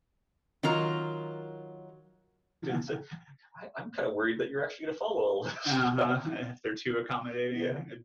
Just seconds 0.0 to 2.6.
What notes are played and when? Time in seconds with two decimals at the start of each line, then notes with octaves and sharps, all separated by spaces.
0.63 D#3 F#3 F4 A#4 A#5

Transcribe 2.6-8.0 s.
Didn't say, I, I'm kind of worried that you're actually going to follow all this. Uh-huh. if they're too accommodating, Yeah.